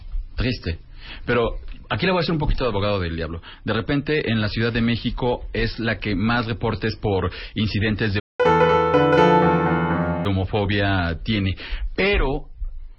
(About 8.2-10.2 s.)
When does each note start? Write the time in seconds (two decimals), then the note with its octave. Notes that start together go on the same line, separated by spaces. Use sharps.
8.40 B4
8.45 E2 A4
8.60 B4
8.69 E2 A4
8.94 D3 B4
9.12 B4
9.17 F3 A4
9.42 E2
9.66 E2
9.90 F2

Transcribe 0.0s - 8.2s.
Triste. Pero aquí le voy a hacer un poquito de abogado del diablo. De repente en la Ciudad de México es la que más reportes por incidentes de